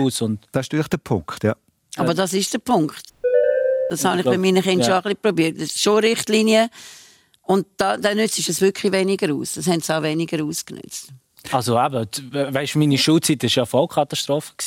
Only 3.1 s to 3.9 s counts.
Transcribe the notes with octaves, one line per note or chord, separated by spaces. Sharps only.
B4
D5
C5
C5